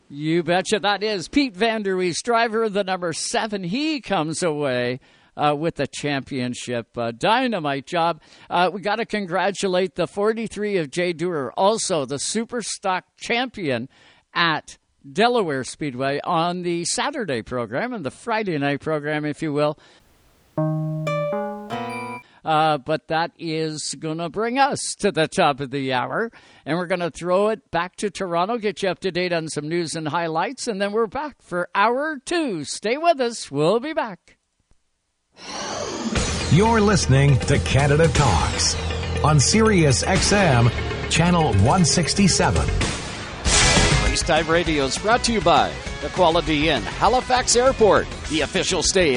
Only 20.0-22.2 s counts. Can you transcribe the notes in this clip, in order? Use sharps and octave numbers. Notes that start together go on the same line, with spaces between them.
D#3
D5
G#3
A#2 A#3 B3
D7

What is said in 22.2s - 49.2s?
Uh, but that is going to bring us to the top of the hour. And we're going to throw it back to Toronto, get you up to date on some news and highlights. And then we're back for hour two. Stay with us. We'll be back. You're listening to Canada Talks on Sirius XM, Channel 167. Racetime Radio is brought to you by the Quality Inn, Halifax Airport, the official stay